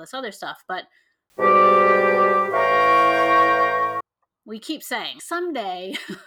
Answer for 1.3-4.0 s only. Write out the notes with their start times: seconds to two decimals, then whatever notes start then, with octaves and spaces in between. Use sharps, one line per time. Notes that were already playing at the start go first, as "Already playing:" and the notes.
1.38 G#2 B2 G3 G4
2.53 A2 E3 F5 G5 A#5 C#6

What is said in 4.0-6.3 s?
we keep saying someday